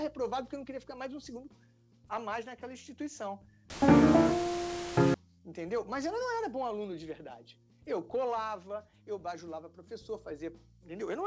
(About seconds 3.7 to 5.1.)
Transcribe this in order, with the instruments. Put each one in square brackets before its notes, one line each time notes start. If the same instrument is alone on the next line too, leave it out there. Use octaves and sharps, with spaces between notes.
[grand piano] C#4
[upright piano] D#2 D3 F3 A#3 [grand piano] D4
[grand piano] D#4
E4
F4
[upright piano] C#3 F3